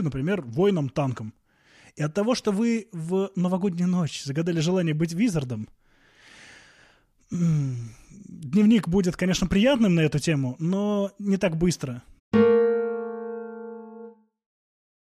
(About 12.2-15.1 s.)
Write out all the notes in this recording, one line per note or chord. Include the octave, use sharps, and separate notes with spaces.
A3 A#3 G#4 A#4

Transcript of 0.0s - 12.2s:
например, воином-танком. И от того, что вы в новогоднюю ночь загадали желание быть визардом, дневник будет, конечно, приятным на эту тему, но не так быстро.